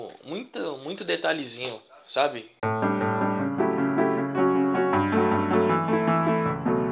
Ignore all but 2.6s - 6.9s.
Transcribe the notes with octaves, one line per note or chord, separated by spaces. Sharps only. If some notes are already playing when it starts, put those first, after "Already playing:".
A2
G3 D4
A2
G3 D4
C#3
F#3 A3 E4 G4
C#3
F#3 A3 E4 G4
C#3
F#3 C#4 F#4
C#3
F#3 C#4 F#4
G2
F#3 A3
G2
F#3 A3
E3
A3 E4
E3
A3 E4
C#2
B2 F#3 A3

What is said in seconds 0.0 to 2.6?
muito, muito detalhezinho, sabe?